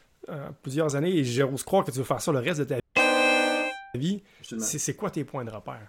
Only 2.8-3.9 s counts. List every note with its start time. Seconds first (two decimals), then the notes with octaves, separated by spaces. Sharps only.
2.97 B3 D4 D#4 C5 G5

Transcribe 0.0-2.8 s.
euh, plusieurs années et j'ose croire que tu veux faire ça le reste de ta